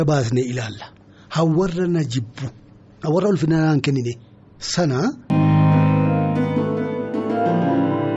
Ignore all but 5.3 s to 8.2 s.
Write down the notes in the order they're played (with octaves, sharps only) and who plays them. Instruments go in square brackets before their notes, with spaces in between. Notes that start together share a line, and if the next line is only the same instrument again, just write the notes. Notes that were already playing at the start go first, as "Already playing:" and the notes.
Already playing: [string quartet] G#2 D#3 G3 C4 D#4
[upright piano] B3
A#3
B3
A3
B3
[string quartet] A2 E3 G3
[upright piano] A3
A#3
F3
C#3
D3